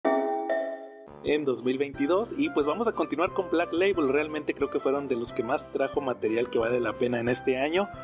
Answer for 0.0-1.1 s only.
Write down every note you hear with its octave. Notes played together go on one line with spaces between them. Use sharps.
C#4 E4 G#4 E5
E5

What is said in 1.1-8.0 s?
en 2022. Y pues vamos a continuar con Black Label, realmente creo que fueron de los que más trajo material que vale la pena en este año.